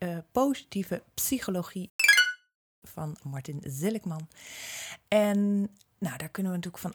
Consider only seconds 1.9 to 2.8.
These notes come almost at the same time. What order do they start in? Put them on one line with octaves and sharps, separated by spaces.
E7 D7 G#6 C7 F#6